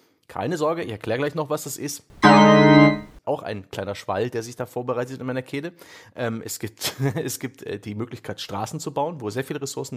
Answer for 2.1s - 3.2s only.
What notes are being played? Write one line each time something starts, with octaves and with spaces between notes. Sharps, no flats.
D3 G#3 D#4 C6 B6